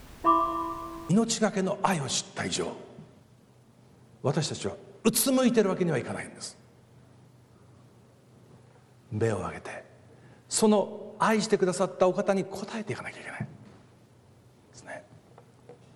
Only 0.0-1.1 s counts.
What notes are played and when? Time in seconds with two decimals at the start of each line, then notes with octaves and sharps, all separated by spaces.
0.24 E4 E5 B5 C6 D6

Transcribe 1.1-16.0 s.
命がけの愛を知った以上私たちはうつむいてるわけにはいかないんです。目を上げてその愛してくださったお方に応えていかなきゃいけない。ですね。